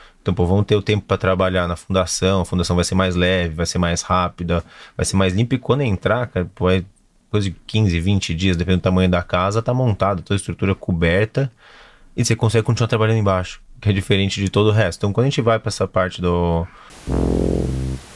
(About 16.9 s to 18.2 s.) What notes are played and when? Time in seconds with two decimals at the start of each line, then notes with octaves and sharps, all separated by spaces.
17.08 F1 C2